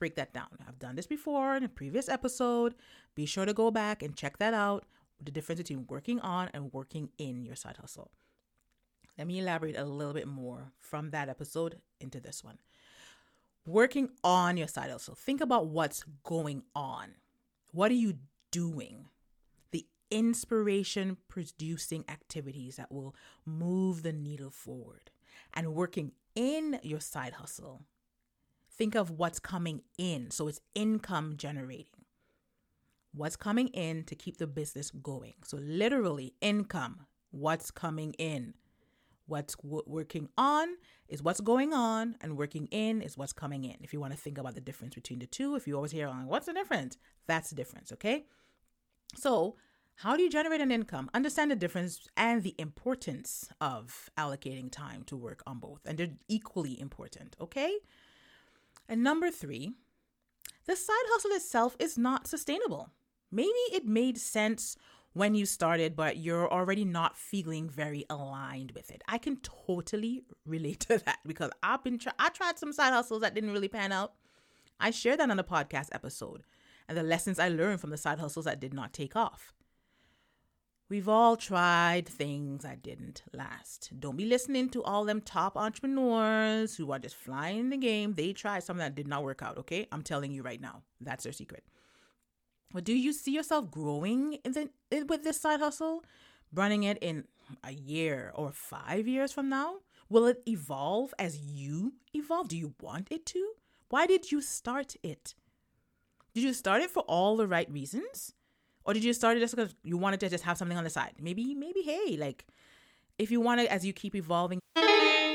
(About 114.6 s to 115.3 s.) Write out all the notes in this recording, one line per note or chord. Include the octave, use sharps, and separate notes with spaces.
E4
A4
G#4
A4
D#4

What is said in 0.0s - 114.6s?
break that down. I've done this before in a previous episode. Be sure to go back and check that out the difference between working on and working in your side hustle. Let me elaborate a little bit more from that episode into this one. Working on your side hustle. Think about what's going on. What are you doing? The inspiration producing activities that will move the needle forward. And working in your side hustle. Think of what's coming in. So it's income generating. What's coming in to keep the business going. So, literally, income. What's coming in What's w- working on is what's going on, and working in is what's coming in. If you want to think about the difference between the two, if you always hear, like, what's the difference? That's the difference, okay? So, how do you generate an income? Understand the difference and the importance of allocating time to work on both, and they're equally important, okay? And number three, the side hustle itself is not sustainable. Maybe it made sense when you started, but you're already not feeling very aligned with it. I can totally relate to that because I've been I tried some side hustles that didn't really pan out. I shared that on a podcast episode and the lessons I learned from the side hustles that did not take off. We've all tried things that didn't last. Don't be listening to all them top entrepreneurs who are just flying the game. They tried something that did not work out, okay? I'm telling you right now. That's their secret. But do you see yourself growing in the, with this side hustle? Running it in a year or five years from now? Will it evolve as you evolve? Do you want it to? Why did you start it? Did you start it for all the right reasons? Or did you start it just because you wanted to just have something on the side? Maybe, maybe, hey, like if you want to, as you keep evolving,